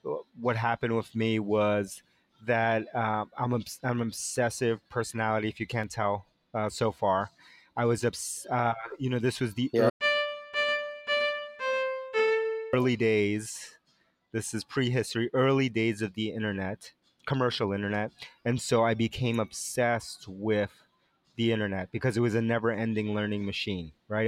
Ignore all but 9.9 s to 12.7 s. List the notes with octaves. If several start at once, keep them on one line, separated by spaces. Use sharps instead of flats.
D5
D5
D5
C5
A4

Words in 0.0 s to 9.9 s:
what happened with me was that um, I'm, obs- I'm an obsessive personality, if you can't tell uh, so far. I was, obs- uh, you know, this was the yep.